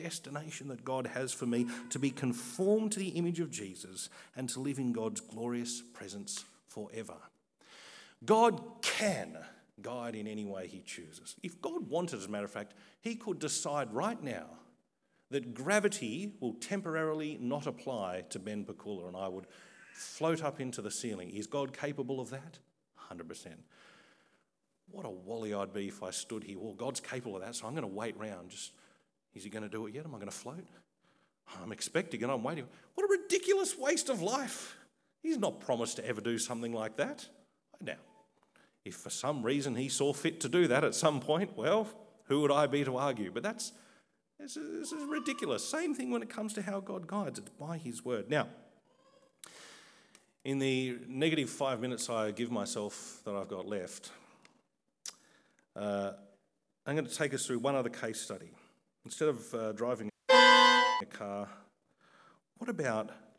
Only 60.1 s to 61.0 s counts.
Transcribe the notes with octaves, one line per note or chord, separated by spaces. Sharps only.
B3 C5 A5 B5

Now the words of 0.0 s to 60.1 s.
destination that God has for me to be conformed to the image of Jesus and to live in God's glorious presence forever. God can guide in any way He chooses. If God wanted, as a matter of fact, He could decide right now that gravity will temporarily not apply to Ben Pakula and I would float up into the ceiling. Is God capable of that? 100%. What a wally I'd be if I stood here. Well, God's capable of that, so I'm going to wait round. Just, is he going to do it yet? Am I going to float? I'm expecting and I'm waiting. What a ridiculous waste of life. He's not promised to ever do something like that. Now, if for some reason he saw fit to do that at some point, well, who would I be to argue? But that's this is, this is ridiculous. Same thing when it comes to how God guides, it's by his word. Now, in the negative five minutes I give myself that I've got left, uh, I'm going to take us through one other case study. Instead of uh, driving